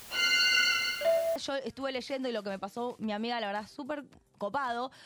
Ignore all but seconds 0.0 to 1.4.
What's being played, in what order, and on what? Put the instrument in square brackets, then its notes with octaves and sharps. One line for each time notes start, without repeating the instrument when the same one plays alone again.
[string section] F6 F#6 C7
[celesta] D5 E5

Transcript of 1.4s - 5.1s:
yo estuve leyendo y lo que me pasó mi amiga, la verdad, súper copado,